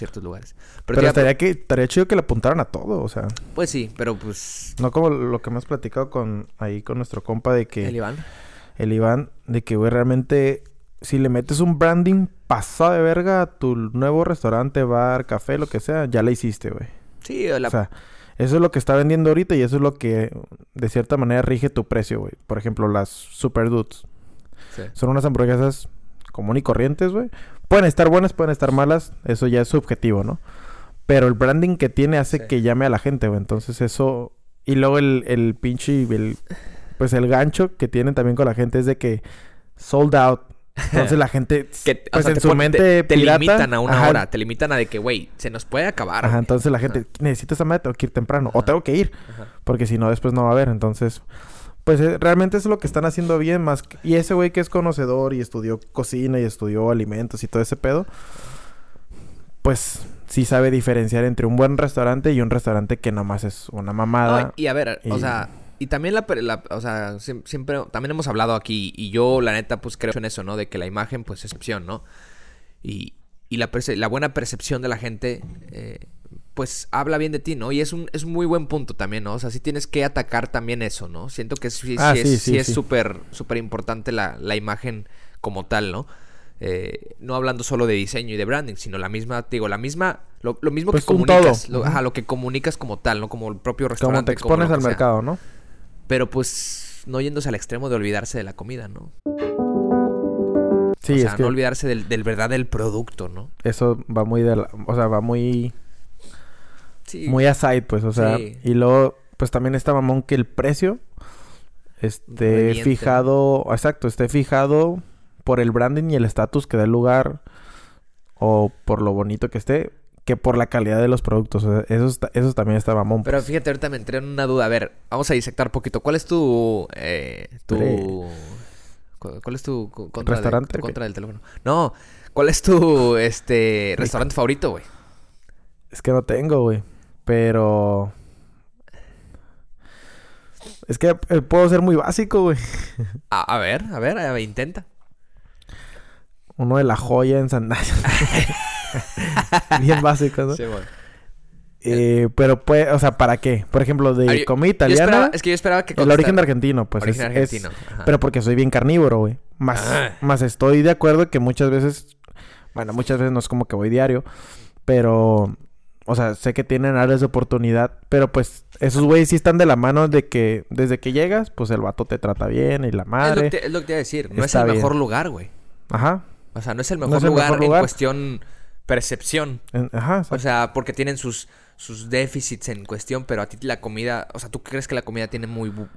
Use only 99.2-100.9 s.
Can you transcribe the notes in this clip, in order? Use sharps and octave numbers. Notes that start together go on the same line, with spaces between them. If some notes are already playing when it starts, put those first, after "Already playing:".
D4
G#4
B3
G3
B3
B3
D4
G3
D4
G3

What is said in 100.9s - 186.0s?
Sí, o sea, es que- no olvidarse del, del verdad del producto, ¿no? Eso va muy de la... O sea, va muy... Sí. Muy aside, pues. O sea, Sí. y luego, pues también está mamón que el precio esté fijado... Exacto, esté fijado por el branding y el estatus que da el lugar o por lo bonito que esté que por la calidad de los productos. O sea, eso, está- eso también está mamón. Pero pues. fíjate, ahorita me entré en una duda. A ver, vamos a disectar poquito. ¿Cuál es tu... Eh, tu... ¿Cuál es tu contra, de- ¿Restaurante contra del teléfono? No. ¿Cuál es tu este restaurante favorito, güey? Es que no tengo, güey. Pero... Es que eh, puedo ser muy básico, güey. A, a ver, a ver, a ver, intenta. Uno de la joya en San Bien básico, ¿no? Sí, bueno. Eh, pero pues, o sea, ¿para qué? Por ejemplo, de comida italiana. esperaba- es que yo esperaba que el origen argentino, pues. Origen es- argentino, pero porque soy bien carnívoro, güey. Más, Ah. más estoy de acuerdo que muchas veces. Bueno, muchas veces no es como que voy diario. Pero. O sea, sé que tienen áreas de oportunidad. Pero pues, esos güeyes sí están de la mano de que desde que llegas, pues el vato te trata bien y la Es lo, madre. que te, es lo que te iba a decir. No es el bien. mejor lugar, güey. Ajá. O sea, no es el No mejor, es el lugar, mejor en cuestión percepción. Ajá. O sea, porque tienen sus, sus déficits en cuestión, pero a ti la comida, o sea, tú crees que la comida tiene muy,